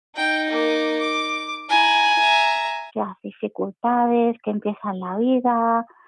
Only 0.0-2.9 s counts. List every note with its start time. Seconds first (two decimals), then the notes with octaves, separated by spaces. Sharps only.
0.16 D#4 G5
0.50 A#3 D6
0.99 D6
1.69 E4 G#5 A#5
2.19 E5 A#5